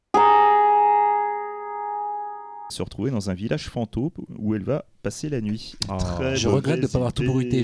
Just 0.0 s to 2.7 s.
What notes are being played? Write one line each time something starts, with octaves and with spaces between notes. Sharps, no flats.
G#4 A#5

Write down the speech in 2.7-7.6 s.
se retrouver dans un village fantôme où elle va passer la nuit. Ah. Je regrette de ne pas avoir tout bruité.